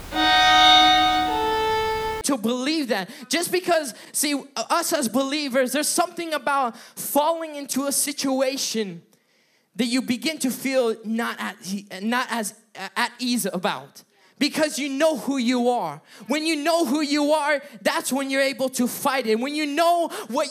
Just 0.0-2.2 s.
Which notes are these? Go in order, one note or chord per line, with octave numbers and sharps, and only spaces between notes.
D#4 F#5
A4